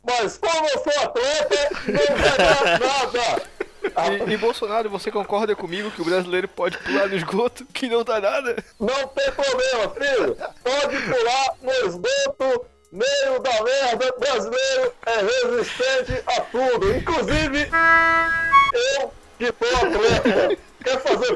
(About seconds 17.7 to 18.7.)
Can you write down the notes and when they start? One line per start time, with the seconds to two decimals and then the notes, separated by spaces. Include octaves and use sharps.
17.73 E4
18.53 C#6